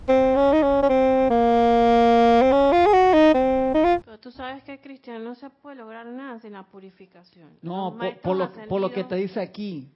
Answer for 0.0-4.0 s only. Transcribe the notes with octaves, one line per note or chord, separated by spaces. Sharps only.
C4
C#4
D#4
C#4
C#4
C4
A#3
C4
C#4
F4
G#4
F#4
D#4
C4
D#4
F4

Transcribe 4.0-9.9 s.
Pero tú sabes que, Cristian, no se puede lograr nada sin la purificación. No, por, lo, por lo que te dice aquí.